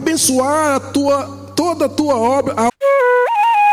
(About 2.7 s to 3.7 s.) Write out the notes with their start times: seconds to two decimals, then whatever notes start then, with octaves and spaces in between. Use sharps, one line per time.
2.82 C#5
3.00 B4
3.27 A#5
3.35 G#5
3.43 A#5
3.54 G#5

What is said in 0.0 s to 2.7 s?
abençoar a tua toda a tua obra, a